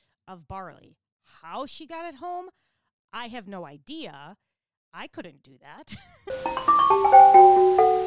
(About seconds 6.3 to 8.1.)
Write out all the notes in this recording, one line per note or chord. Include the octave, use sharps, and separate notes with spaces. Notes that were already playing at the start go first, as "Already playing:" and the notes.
Already playing: C5
E4 A#5
C6
E4 D6
C#6
G4 A5
G#5
C5 G5
G#5
F#4 G5
F#4
A4 F#5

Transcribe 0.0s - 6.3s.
of barley. How she got it home, I have no idea. I couldn't do that.